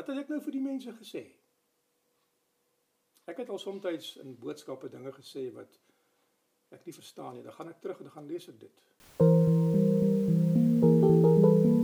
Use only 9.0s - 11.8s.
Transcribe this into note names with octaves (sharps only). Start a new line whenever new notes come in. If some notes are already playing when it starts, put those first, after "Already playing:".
E3 A#4 C5
E3
G3
G3
E3
A#3
E3 G#4 A#4
G4 A4
E3
G#4 A#4
G3
A4 B4
A#3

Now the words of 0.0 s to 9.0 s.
Wat het ek nou vir die mense gesê? Ek het al soms in boodskappe dinge gesê wat ek nie verstaan nie. Dan gaan ek terug en dan gaan lees ek dit